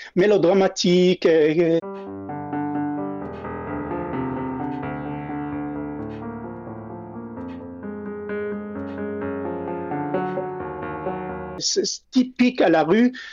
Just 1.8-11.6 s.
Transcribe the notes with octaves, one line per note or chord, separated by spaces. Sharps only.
G3
G2
D3
D3
D3
G3
E1
E1
D2
F3
C3
C3
D3
D2
D3
D3
D2
D2
A2
A#3
F3
A2
F3
A#3
F2
F2
G#3
G#3
G#3
G#3
F#2
G#3
F#2
F3
F3
D3
F#3
F#3
D#2
D#2
F#3
D#2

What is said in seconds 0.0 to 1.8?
mélodramatique,